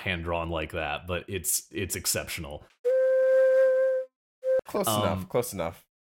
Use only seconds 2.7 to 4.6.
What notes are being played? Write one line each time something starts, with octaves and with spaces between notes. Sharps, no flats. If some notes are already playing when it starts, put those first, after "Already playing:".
B4
C5
C5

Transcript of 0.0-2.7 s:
hand drawn like that, but it's it's exceptional.